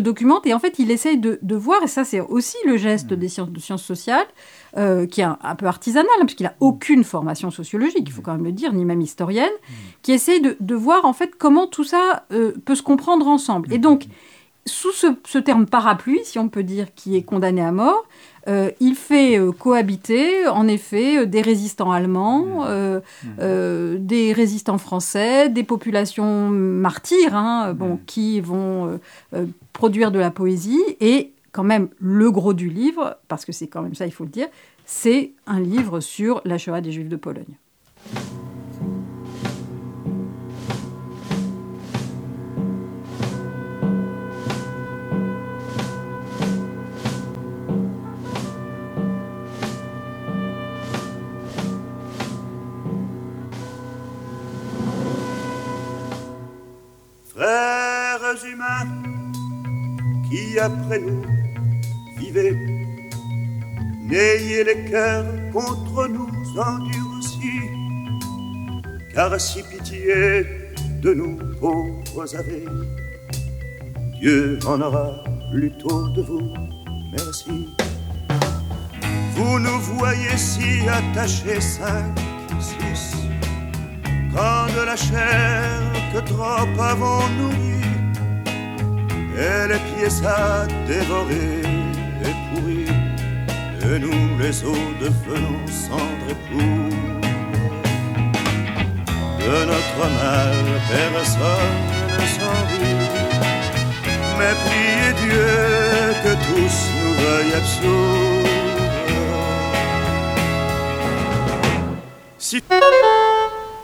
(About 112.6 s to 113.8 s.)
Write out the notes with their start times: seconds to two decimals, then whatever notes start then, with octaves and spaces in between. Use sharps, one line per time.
112.71 F#4
112.81 C#5
112.92 C5
113.02 A4